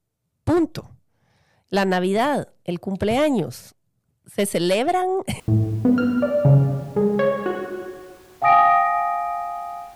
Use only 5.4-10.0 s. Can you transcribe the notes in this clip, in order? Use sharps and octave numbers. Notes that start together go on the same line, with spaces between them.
A2
B3
F6
D5
C#3
G#3
C#5
F#4
F5 G5 G#5 D#6 A#6 D7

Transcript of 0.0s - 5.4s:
Punto. La Navidad, el cumpleaños, se celebran,